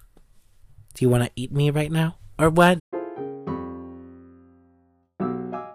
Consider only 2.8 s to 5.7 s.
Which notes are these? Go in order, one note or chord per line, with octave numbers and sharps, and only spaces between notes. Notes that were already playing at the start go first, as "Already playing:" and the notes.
E4 F4 G#4 A4 C5
C#3 A#4 G5
F2 G3 B5 C#6
B1 B2 G4 F5 D6 E6
D#5 F5 G#5 D6 E6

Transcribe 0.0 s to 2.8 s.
Do you wanna eat me right now? Or what?